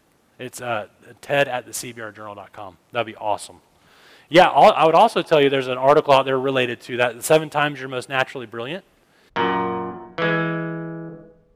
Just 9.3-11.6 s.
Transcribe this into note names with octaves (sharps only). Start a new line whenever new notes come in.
F#2 A#2
E3 G#3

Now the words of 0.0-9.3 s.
It's uh, ted at the cbrjournal.com. That'd be awesome. Yeah, I would also tell you there's an article out there related to that. Seven times you're most naturally brilliant.